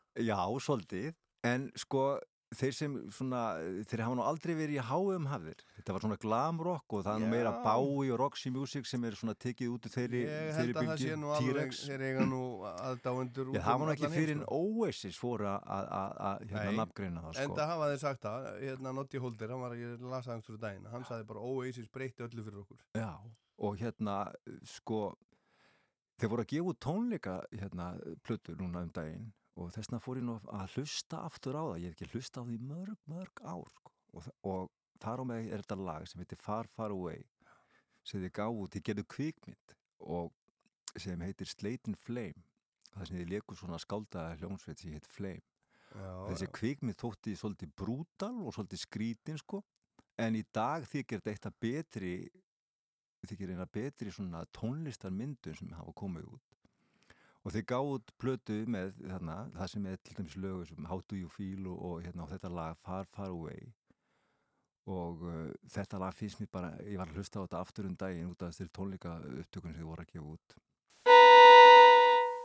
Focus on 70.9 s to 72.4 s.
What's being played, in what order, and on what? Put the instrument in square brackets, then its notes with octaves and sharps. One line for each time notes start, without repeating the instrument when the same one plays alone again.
[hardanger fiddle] B4 A#5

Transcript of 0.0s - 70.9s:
Já, svolítið, en sko þeir sem svona, þeir hafa nú aldrei verið í háum hafðir, þetta var svona glam rock og það er nú meira Bowie og Roxy Music sem er svona tekið út úr þeirri, Ég held að það sé nú alveg þeir eiga nú aðdáendur út það um var nú ekki fyrir en sko. Oasis fóru að- hérna Nei, nafngreina það sko. Enda hafa þeir sagt það, hérna Notti Holder, hann var að lasa hans fyrir daginn, hann sagði bara Oasis breytti öllu fyrir okkur. Já, og hérna sko þeir voru að gefa tónleika hérna plötur núna um daginn og þessna fór ég nú að hlusta aftur á það. Ég hef ekki hlusta á því mörg, mörg ár sko. og, og þar á með er þetta lag sem heitir Far Far Away sem þið gáðu út, þið gerðu kvikmynd og sem heitir Slatin Flame. Það sem þið leku svona skáldaða hljónsveit sem heit Flame. Já, þessi kvikmynd þótti svolítið brútal og svolítið skrítin sko. En í dag þykir þetta betri þykir eina betri svona tónlistarmyndun sem hafa komið út og þeir gáðu út plötu með þarna, það sem er til dæmis lögur sem How Do You Feel og, og, hérna, og þetta lag Far Far Away. Og uh, þetta lag finnst mér bara ég var að hlusta á þetta aftur um daginn út af þessir tónleika upptökun sem þið voru að gefa út.